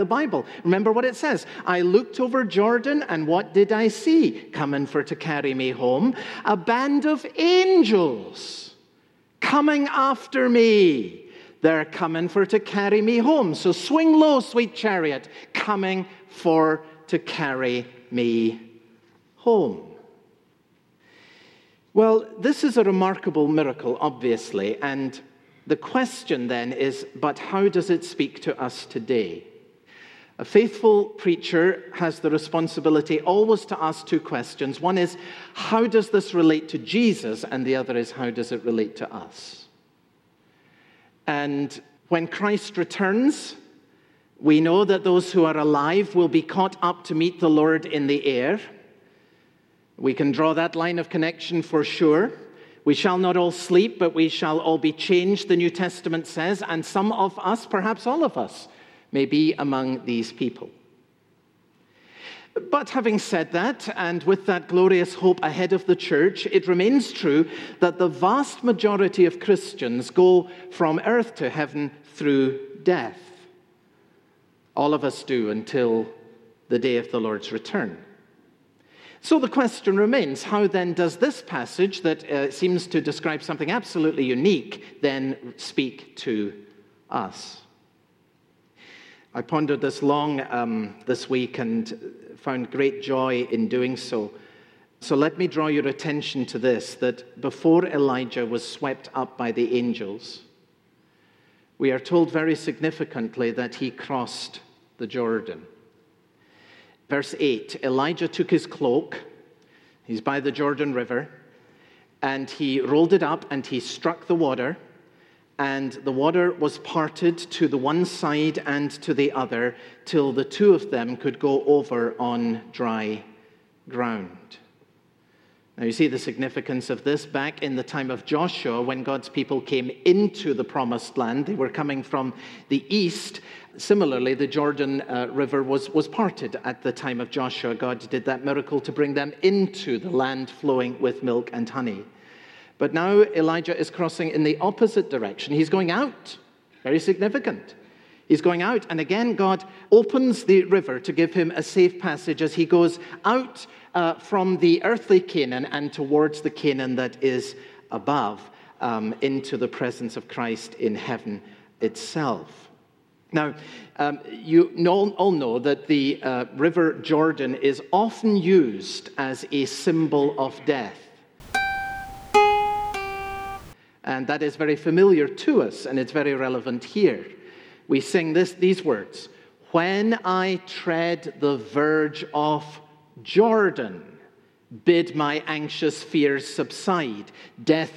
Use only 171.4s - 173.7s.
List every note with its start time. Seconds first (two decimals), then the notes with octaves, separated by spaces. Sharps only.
171.54 G5
172.34 G#4
172.94 G4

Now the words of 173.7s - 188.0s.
And that is very familiar to us, and it's very relevant here. We sing this, these words When I tread the verge of Jordan, bid my anxious fears subside. Death